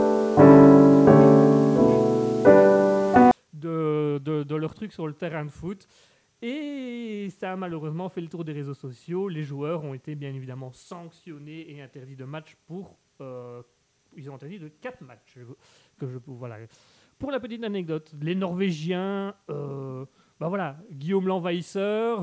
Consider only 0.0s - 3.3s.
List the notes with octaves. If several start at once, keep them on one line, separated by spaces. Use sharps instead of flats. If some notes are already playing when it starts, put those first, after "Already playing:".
Already playing: A3 D4 G4 B4
D3 G3 C#4 E4 A4
D3 A3 C#4 G4 C#5
B2 A3 E4 B4
G3 D4 G4 B4
B3 F#4